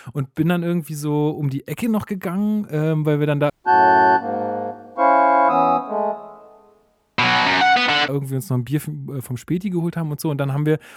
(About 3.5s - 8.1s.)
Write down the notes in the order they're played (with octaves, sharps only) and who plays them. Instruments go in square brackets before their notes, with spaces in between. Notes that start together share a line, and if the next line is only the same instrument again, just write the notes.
[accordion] F#2 A2 F#4 A5 F#6 G6
G#2 A#3
C#4 E4 C5 F5 C#6
E3 B3 C#4 D#6 E6
G#3 A3
[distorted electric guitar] B2 F#3
F#2
F#5
B3
D3